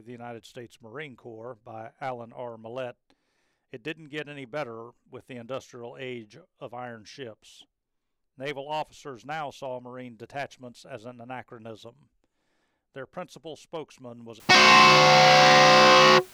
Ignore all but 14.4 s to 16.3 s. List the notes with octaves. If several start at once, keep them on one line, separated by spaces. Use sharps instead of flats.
F#4 C5